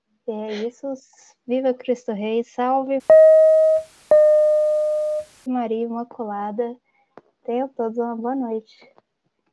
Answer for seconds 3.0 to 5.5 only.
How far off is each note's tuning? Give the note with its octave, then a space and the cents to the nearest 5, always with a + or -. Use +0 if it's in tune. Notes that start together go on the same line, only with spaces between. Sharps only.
D#5 +25
D#5 -40